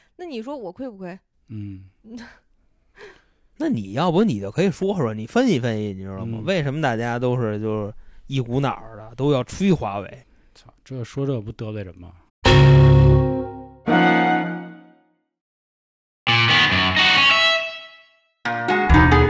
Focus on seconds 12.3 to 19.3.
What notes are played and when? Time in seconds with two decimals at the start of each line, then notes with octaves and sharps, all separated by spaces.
12.46 C#2 G#2 C4 F#4 A#4
13.88 F3 A#3 C#4 D#4 F#5
16.28 A#2
16.49 D#3 B3
16.72 F#2
16.97 D#4 F#4
17.17 C#4
17.31 E5
18.45 A#2
18.68 G#3 F#4
18.89 D#2 B2 E3 D#4
19.11 B3 G#4 G#5